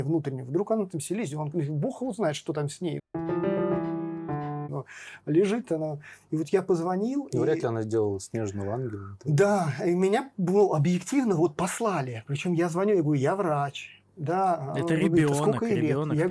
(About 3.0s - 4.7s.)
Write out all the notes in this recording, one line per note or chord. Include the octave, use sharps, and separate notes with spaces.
E3
F3
G3
F3
E3
D3